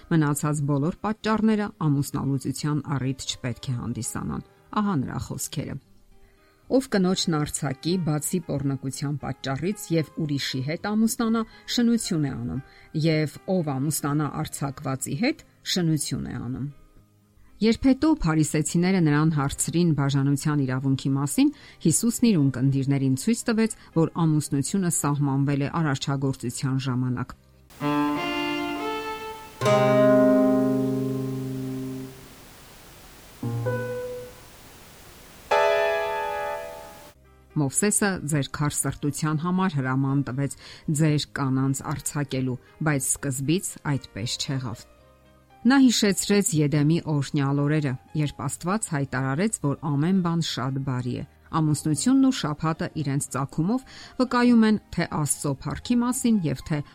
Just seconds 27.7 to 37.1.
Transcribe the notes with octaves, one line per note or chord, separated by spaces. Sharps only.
D3
D4 F4
A4
C3 G#3
A#2
B4
G#4 B4 D5 E5 G#5 A5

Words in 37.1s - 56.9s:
Մովսեսը ձեր քարսրտության համար հրաման տվեց ձեր կանանց արցակելու, բայց սկզբից այդպես չեղավ։ Նա հիշեցրեց Եդեմի օրհնյալ օրերը, երբ Աստված հայտարարեց, որ ամեն բան շատ բարի է։ Ամուսնությունն ու շափհատը իրենց ցակումով վկայում են թե Աստծո փառքի մասին եւ թե